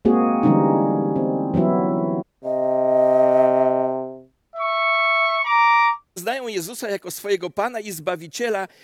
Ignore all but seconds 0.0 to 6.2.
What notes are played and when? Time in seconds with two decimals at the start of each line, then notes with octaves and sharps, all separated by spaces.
0.05 G#3 A#3 C4 F#4 G#4
0.43 D3 E3 G3 G#3 C#4 D#4
1.16 C4
1.54 E3 F#3 B3 E4 F#4
2.44 C3 D#5
4.56 E5 C#6
5.45 A#5 D6